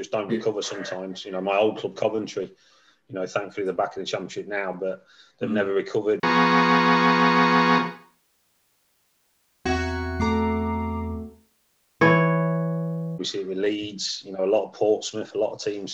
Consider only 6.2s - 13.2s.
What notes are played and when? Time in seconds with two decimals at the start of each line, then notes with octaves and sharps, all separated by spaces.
6.23 F3 B3 G#4 A#5 C#6
9.65 E2 C4 F#4 E5 A#5 G#6
10.20 A3 A4 A#5 D6 C7
12.01 E3 C#5